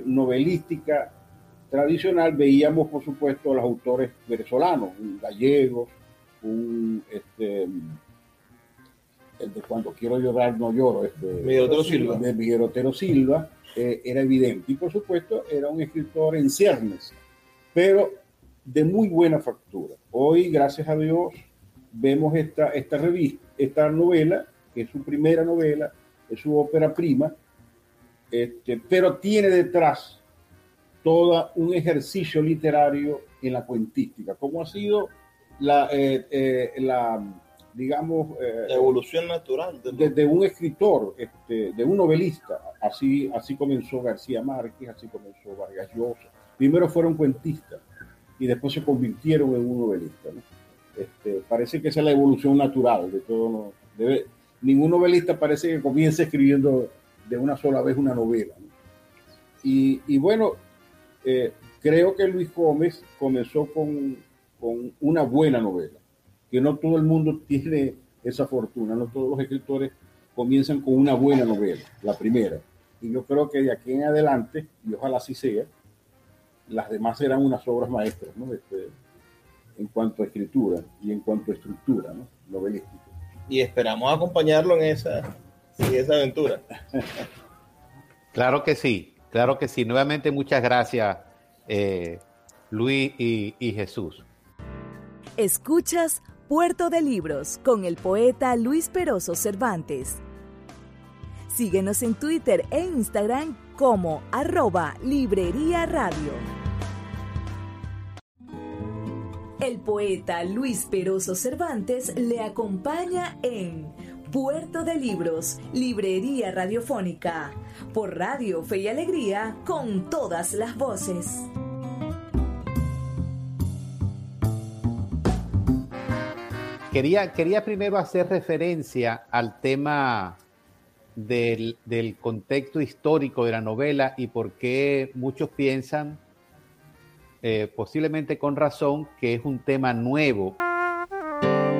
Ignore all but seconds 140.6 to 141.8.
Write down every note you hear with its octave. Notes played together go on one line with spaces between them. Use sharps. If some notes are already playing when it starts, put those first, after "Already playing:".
Already playing: F4
G4
D#4
D4
D3 G3 C4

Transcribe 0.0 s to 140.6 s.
novelística tradicional, veíamos, por supuesto, a los autores venezolanos, gallegos, un, este, el de cuando quiero llorar no lloro, este, Miguel Otero Silva, de Miguel Otero Silva eh, era evidente. Y por supuesto era un escritor en ciernes, pero de muy buena factura. Hoy, gracias a Dios, vemos esta, esta revista, esta novela, que es su primera novela, es su ópera prima, este, pero tiene detrás todo un ejercicio literario en la cuentística, como ha sido la, eh, eh, la digamos... Eh, la evolución natural. De, un escritor, este, de un novelista. Así, así comenzó García Márquez, así comenzó Vargas Llosa. Primero fueron cuentistas y después se convirtieron en un novelista. Este, parece que esa es la evolución natural de todo. Debe, ningún novelista parece que comience escribiendo de una sola vez una novela. Y, y, bueno, eh, creo que Luis Gómez comenzó con, con una buena novela que no todo el mundo tiene esa fortuna, no todos los escritores comienzan con una buena novela, la primera. Y yo creo que de aquí en adelante, y ojalá así sea, las demás serán unas obras maestras, ¿no? Este, en cuanto a escritura y en cuanto a estructura, ¿no? Novelística. Y esperamos acompañarlo en esa, en esa aventura. claro que sí, claro que sí. Nuevamente muchas gracias, eh, Luis y, y Jesús. Escuchas Puerto de Libros con el poeta Luis Peroso Cervantes. Síguenos en Twitter e Instagram como arroba Librería Radio. El poeta Luis Peroso Cervantes le acompaña en Puerto de Libros, Librería Radiofónica, por Radio Fe y Alegría, con todas las voces. Quería, quería primero hacer referencia al tema del, contexto histórico de la novela y por qué muchos piensan, eh, posiblemente con razón, que es un tema nuevo